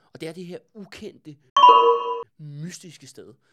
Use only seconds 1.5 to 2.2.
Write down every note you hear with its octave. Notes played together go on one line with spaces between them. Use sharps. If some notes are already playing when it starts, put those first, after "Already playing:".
C#6
B5
A#4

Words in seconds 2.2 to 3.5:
mystiske sted,